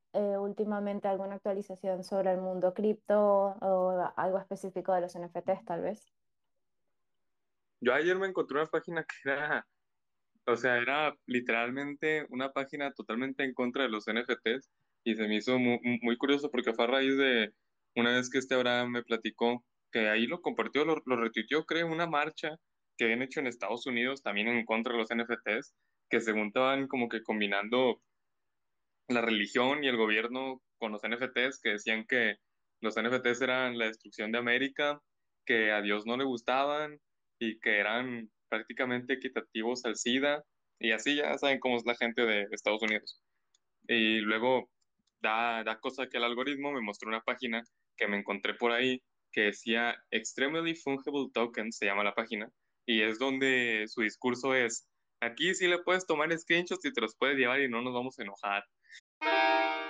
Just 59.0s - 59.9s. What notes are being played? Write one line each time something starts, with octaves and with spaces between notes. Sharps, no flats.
D#4 E4 G4 A#4